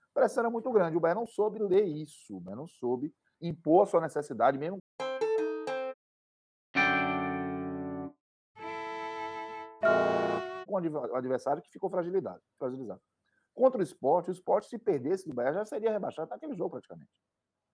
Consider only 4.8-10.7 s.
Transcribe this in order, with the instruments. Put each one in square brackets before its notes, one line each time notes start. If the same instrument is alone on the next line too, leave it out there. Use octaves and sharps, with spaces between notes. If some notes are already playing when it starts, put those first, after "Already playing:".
[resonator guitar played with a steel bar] C4
A4
D#4
C4
[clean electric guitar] F#2 D3 D4 A4 D5 G5
[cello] E4 A4
[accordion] F2 A#2 G#3 [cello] F#4 [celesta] E5 F6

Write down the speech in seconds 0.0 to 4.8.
pressão era muito grande. O Bahia não soube ler isso, o Bahia não soube impor a sua necessidade, mesmo